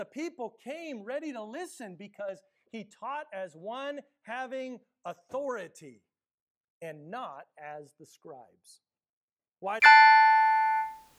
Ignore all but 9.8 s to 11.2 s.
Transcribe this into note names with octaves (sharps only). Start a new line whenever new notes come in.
A5 F#6 A6 C7 D7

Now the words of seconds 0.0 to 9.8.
the people came ready to listen because he taught as one having authority and not as the scribes. Why